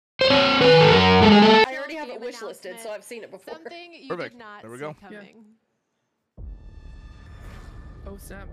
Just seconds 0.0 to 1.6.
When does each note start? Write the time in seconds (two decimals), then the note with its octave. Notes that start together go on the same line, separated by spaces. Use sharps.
0.21 C5
0.30 C4 C#5
0.61 D#3 B4
0.81 A4
0.91 F#2 A#4
1.22 G#3 A4
1.32 G#4
1.42 A4